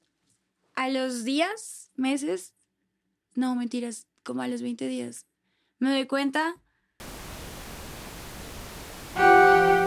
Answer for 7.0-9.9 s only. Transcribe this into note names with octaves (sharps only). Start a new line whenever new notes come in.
F3 G4 F#5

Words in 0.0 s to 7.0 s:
a los días, meses, no, mentiras, como a los 20 días, me doy cuenta